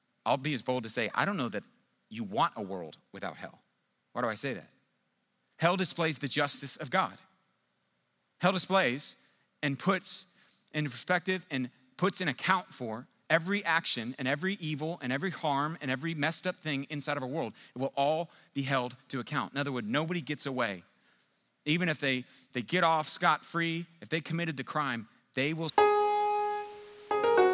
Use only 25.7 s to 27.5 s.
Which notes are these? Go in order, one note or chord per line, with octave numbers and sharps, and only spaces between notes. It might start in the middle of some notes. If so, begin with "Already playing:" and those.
G#4
G#4
A#4
F#4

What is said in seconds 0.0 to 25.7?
I'll be as bold to say, I don't know that you want a world without hell. Why do I say that? Hell displays the justice of God. Hell displays and puts in perspective and puts in account for every action and every evil and every harm and every messed up thing inside of our world. It will all be held to account. In other words, nobody gets away. Even if they, they get off scot free, if they committed the crime, they will